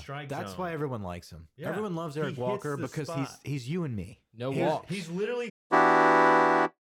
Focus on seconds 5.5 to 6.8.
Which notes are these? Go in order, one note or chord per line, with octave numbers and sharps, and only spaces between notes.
E3 B3 D4 E4 F#4 G4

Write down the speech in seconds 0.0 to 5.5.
strike That's zone. why everyone likes him. Yeah. Everyone loves He Eric hits Walker because spot. he's he's you and me. No He's, walks. he's literally